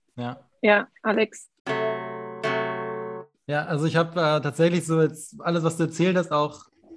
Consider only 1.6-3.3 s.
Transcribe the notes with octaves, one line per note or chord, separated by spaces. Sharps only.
C3 F#3 A3
C3 F#3 A3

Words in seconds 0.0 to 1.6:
Ja. Ja, Alex.